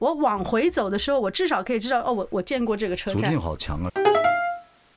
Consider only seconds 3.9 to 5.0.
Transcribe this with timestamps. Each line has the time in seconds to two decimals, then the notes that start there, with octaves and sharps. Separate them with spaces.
3.96 G4
4.05 G#4
4.15 E5
4.24 F5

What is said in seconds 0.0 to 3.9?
我往回走的时候，我至少可以知道哦，我我见过这个车站。组织性好强啊！